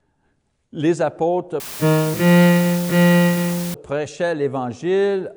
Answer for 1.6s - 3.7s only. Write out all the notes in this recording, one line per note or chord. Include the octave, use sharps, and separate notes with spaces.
D#3
F3
F3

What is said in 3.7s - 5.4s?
prêchaient l'Évangile